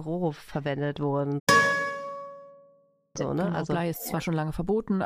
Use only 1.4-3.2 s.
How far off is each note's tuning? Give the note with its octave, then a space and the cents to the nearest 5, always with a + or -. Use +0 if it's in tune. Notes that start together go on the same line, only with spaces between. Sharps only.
C#5 +20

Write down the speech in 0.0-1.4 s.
Rohre verwendet wurden.